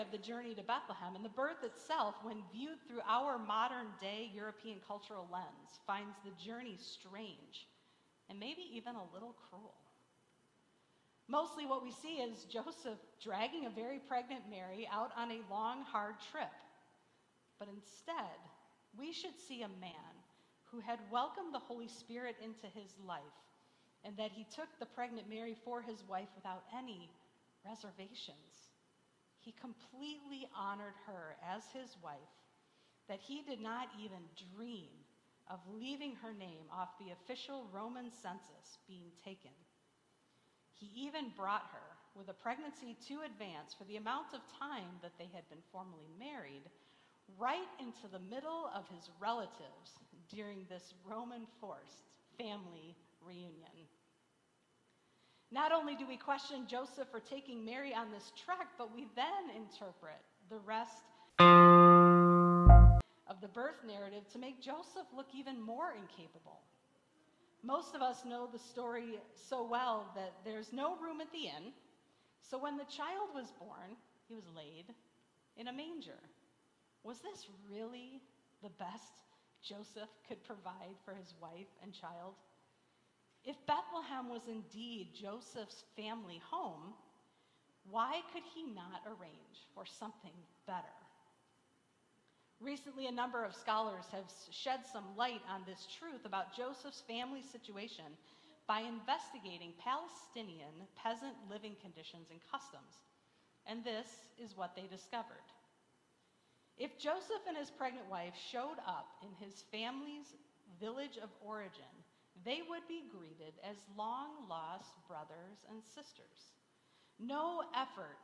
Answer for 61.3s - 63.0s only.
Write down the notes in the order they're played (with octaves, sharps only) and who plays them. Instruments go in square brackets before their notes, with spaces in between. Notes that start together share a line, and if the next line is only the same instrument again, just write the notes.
[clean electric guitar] F3
[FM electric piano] A1 F5